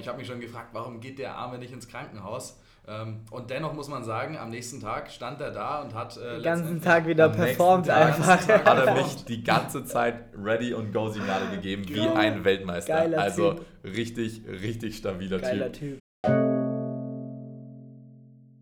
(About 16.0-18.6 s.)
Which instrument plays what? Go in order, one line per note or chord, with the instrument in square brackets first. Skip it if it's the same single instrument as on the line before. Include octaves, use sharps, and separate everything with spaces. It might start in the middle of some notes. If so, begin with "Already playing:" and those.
[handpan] C3 A3 C#5 D#5 F#5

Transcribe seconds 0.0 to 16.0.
Ich habe mich schon gefragt, warum geht der Arme nicht ins Krankenhaus? Ähm, und dennoch muss man sagen, am nächsten Tag stand er da und hat äh, den ganzen Tag wieder performt einfach. Hat er mich die ganze Zeit ready und go Signale gegeben, genau. wie ein Weltmeister. Geiler also typ. richtig, richtig stabiler Geiler Typ.